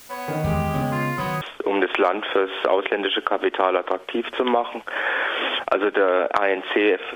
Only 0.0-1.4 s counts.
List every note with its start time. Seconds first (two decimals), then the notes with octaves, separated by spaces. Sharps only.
0.10 B3 C#5
0.28 D#3
0.44 E2 G#3 G4
0.74 C#3 B3 C#5 G5
0.92 F4 C6
1.18 D#3 F#3 B3 C#5 D#6